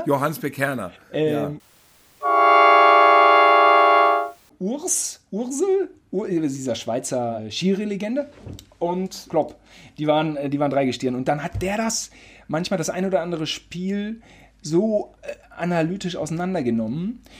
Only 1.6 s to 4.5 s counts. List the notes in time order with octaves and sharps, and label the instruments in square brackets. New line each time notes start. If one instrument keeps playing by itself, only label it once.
[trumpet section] E4 G4 G#4 D5 F5 C#6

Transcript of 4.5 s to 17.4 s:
Urs, Ursel, Ur, dieser Schweizer Schiri-Legende und Klopp. Die waren, äh, die waren drei Gestirn. Und dann hat der das, manchmal das ein oder andere Spiel so äh, analytisch auseinandergenommen